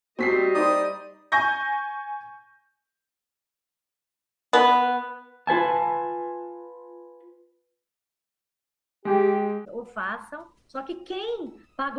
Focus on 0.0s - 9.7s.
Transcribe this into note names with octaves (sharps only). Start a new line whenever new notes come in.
G3 C4 F#4 D#5 B6 C7
D#4 G4 C5 D5 D#6
G#5 C#6 G6 A#6
B3
F4 B4 G#5 A5
G#3 G4